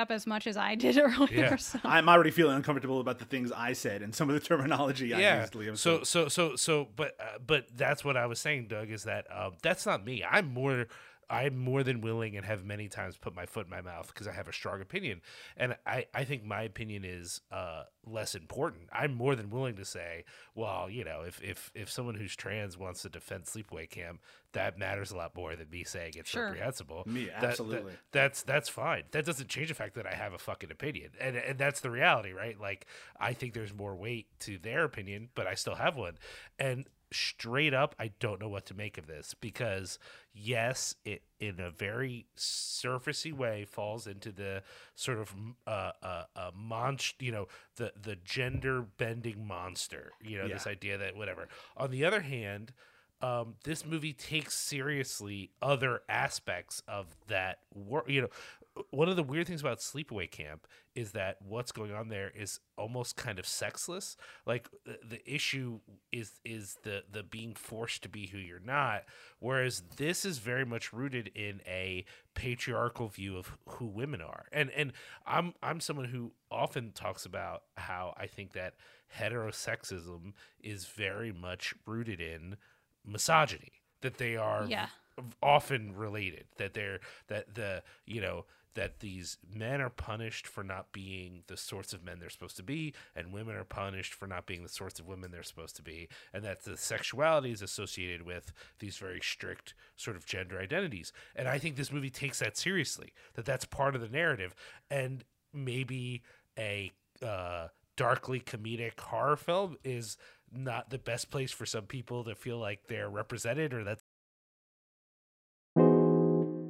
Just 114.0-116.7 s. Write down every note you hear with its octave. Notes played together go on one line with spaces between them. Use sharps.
E3 B3 D#4 F#4 G#4 C5